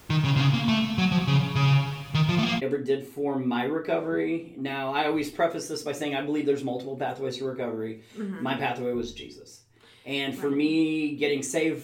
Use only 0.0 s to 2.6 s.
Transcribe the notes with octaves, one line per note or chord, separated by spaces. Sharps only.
D#3
C#3
C3
C#3
A#3
A3
F#3
F3
C#3
C#3
D#3
F3
A3
A#3